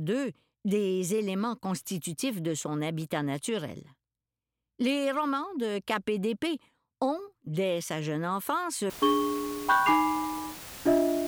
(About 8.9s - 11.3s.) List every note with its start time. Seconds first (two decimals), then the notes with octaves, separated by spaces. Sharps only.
9.02 D4 G#4 C#6 G7
9.69 G5 B5 C#6 F#6 G6
9.86 D#4 G#5 B5 D6 C7 F7
10.85 D4 F4 D#5 E5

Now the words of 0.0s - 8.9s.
d'eux des éléments constitutifs de son habitat naturel. Les romans de KPDP ont, dès sa jeune enfance,